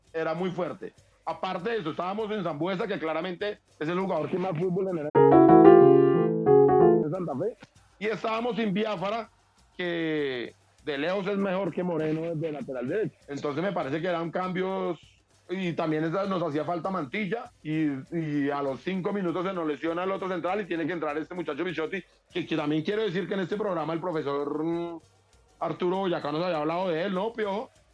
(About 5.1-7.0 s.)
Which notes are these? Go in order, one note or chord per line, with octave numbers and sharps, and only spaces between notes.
C#3 G#4 A#4
E4 F#4
E3 A3 E4 F#4
F4 G4
C#3
E3 A3
C#3 F#4 G#4
F#4 G#4
E3 A3 F4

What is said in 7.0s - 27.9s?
en Santa Fe, y estábamos sin Biafara, que de lejos es mejor que Moreno de lateral derecho. Entonces me parece que eran cambios y también nos hacía falta mantilla y, a los cinco minutos se nos lesiona el otro central y tiene que entrar este muchacho Bichotti, que, también quiero decir que en este programa el profesor mm, Arturo Boyacá nos había hablado de él, ¿no, Piojo?